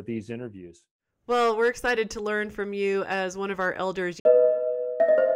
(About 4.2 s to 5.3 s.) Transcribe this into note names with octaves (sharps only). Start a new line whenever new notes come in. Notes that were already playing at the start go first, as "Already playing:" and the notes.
B4 D#5
E5
D#5
C5